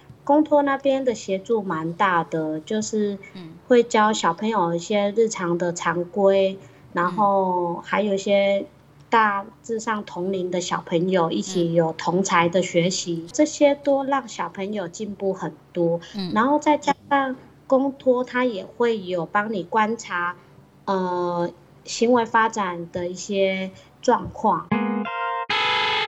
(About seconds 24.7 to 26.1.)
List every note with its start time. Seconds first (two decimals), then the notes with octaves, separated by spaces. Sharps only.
24.72 G#3 A#3 B3
25.05 A#4 C5 F5
25.50 G#4 A4 B4